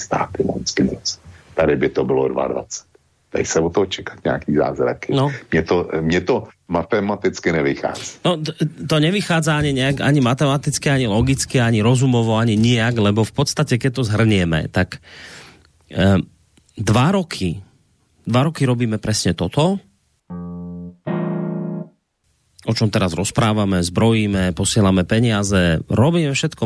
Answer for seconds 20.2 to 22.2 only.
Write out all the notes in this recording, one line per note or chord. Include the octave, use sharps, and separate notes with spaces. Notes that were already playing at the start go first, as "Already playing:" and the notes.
F2
E3 G3 A3 C#4 F4 D#5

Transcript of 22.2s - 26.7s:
o čom teraz rozprávame, zbrojíme, posielame peniaze, robíme všetko